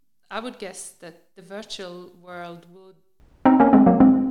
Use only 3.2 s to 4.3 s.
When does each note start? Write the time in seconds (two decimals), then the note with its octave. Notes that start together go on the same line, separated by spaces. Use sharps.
3.45 C4 D#4
3.60 A#3 C#4
3.73 G#3 C4
3.86 F#3 A#3
4.00 G#3 C4